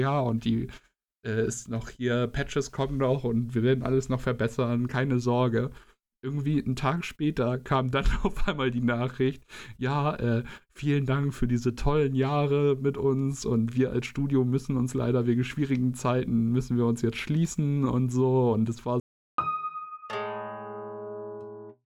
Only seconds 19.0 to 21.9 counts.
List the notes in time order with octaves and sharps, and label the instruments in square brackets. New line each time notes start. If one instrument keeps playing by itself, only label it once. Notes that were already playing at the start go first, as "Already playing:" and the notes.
[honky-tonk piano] D#6
[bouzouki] A2 G#3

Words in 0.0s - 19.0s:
ja, und die äh, ist noch hier, Patches kommen noch und wir werden alles noch verbessern, keine Sorge. Irgendwie einen Tag später kam dann auf einmal die Nachricht, ja, äh, vielen Dank für diese tollen Jahre mit uns und wir als Studio müssen uns leider wegen schwierigen Zeiten, müssen wir uns jetzt schließen und so und es war